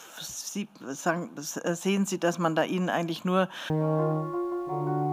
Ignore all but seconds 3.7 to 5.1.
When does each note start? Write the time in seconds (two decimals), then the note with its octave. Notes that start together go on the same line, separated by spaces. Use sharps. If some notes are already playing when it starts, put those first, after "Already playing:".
Already playing: D#3
3.80 C#4
3.99 F4
4.16 C#4
4.33 F4
4.51 F4
4.68 D3 F#3
4.87 F#4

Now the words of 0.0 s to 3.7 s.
Sie, sagen, sehen Sie, dass man da Ihnen eigentlich nur